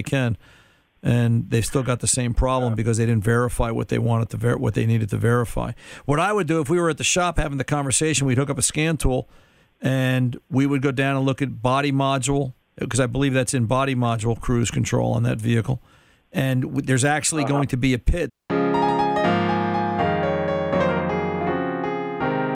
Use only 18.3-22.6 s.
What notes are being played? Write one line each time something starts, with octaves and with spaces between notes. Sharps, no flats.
C#3 F3 G#3
A#5
G#5
A#5
G#5
D#5
G#2 F3 A#3 F5
G#5
G#5
F2 D#3 G#3 F5
C#5
C#5
F2 D#3 F#3 A#3 C#5
C5
A#4
C5
G#4
F4
C#3 F3 C4 F#4
G#4
C3 D#3 G#3 C4 A#4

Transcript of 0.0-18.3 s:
can, and they've still got the same problem because they didn't verify what they wanted to ver- what they needed to verify. What I would do if we were at the shop having the conversation, we'd hook up a scan tool, and we would go down and look at body module because I believe that's in body module cruise control on that vehicle. And w- there's actually uh-huh. going to be a PID.